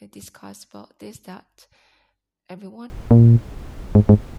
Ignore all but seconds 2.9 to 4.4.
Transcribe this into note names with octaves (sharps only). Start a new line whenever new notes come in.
A#2
G#2
G#2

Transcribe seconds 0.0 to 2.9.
a discuss about this that everyone